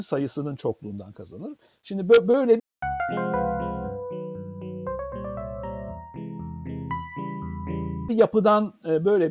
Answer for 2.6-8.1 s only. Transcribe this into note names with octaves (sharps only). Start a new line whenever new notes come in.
C#2 F#5
F5
C3 F3 G#3
C5
C#2 B4
C3 F3 G#3
G2
D#3 F#3
G2
D#3 F#3
C2 C5
C#5
A#2 G3 C5
D5
C2 E5
A#2 G3 A#5
E2
C3 E3 G#3
E2
C3 E3 G#3
E2 B5
C#3 E3 G3
E2
C#3 E3 G3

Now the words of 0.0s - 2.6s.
sayısının çokluğundan kazanır. Şimdi böyle